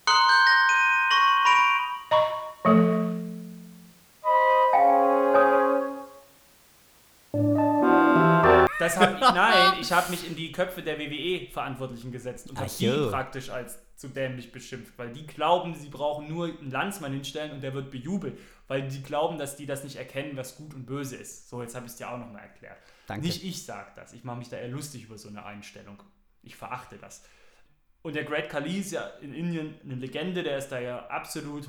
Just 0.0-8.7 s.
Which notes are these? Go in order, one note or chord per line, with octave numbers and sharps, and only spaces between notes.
A#5 C6 D#6 F#6 C#7 G7
G6 G7
A#6
D#7
C#6 A#6 F#7
B5 A#6 D7 F7
D#5 A#5 B5 C#6
F3 A3 A4
C5 D#5 B5
C#4 G#4 C5 F5 G5 G#5
C#5 G#5 D#6
A2 D4
D#5 A5
F3 B3 E4 F#4
E3 G4 E5
E2 C4 F#4 G4 A#4 D5 A5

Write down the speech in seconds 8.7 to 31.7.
Das hab ich, nein, ich habe mich in die Köpfe der WWE-Verantwortlichen gesetzt und habe die praktisch als zu dämlich beschimpft, weil die glauben, sie brauchen nur einen Landsmann hinstellen und der wird bejubelt, weil die glauben, dass die das nicht erkennen, was gut und böse ist. So, jetzt habe ich es dir auch nochmal erklärt. Danke. Nicht ich sage das, ich mache mich da eher lustig über so eine Einstellung. Ich verachte das. Und der Great Khali ist ja in Indien eine Legende, der ist da ja absolut